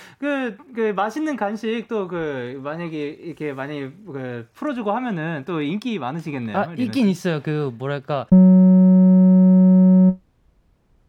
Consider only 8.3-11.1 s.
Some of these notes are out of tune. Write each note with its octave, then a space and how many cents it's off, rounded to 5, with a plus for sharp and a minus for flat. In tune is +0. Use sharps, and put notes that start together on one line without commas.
F#3 +5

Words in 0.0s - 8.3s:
그, 그 맛있는 간식 또 그 만약에 이렇게 많이 그 풀어주고 하면은 또 인기 많으시겠네요. 아, 있긴 있어요. 그 뭐랄까.